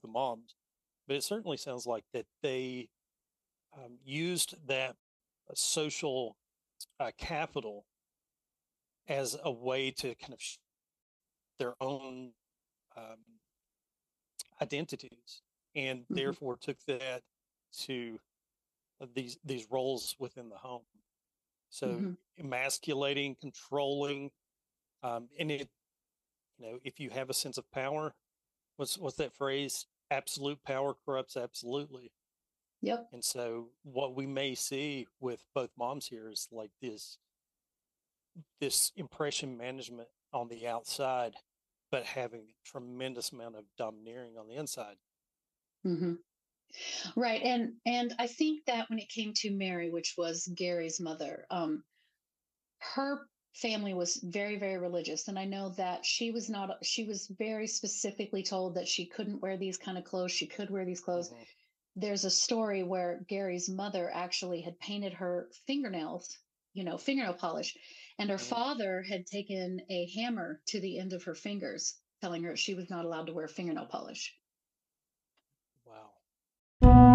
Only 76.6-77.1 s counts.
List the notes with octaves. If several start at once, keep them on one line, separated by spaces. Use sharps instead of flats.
A#2 B3